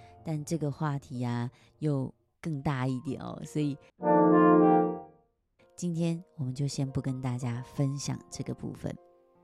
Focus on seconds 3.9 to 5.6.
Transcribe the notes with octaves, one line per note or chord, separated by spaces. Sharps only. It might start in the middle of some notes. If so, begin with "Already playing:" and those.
F2 D#3 A#3 D4
F4
G4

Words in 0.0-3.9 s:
但这个话题啊，又更大一点哦，所以